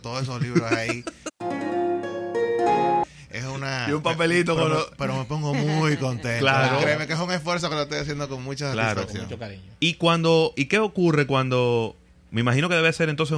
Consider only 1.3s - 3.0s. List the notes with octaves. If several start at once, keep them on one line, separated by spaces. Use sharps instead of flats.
G#2 F3 F4
C#4
D#4
F4
C#5
A#4
F4
D#2 C#3 F3 G#4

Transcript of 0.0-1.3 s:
todos esos libros ahí.